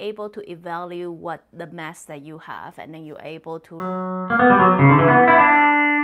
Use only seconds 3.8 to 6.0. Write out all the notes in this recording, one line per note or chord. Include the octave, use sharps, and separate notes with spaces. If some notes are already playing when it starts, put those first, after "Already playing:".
Already playing: F#3
A#3
B3
G3
F#3
C#3
D3
E3
B3
E4
D4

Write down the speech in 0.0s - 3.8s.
able to evaluate what the mess that you have, and then you're able to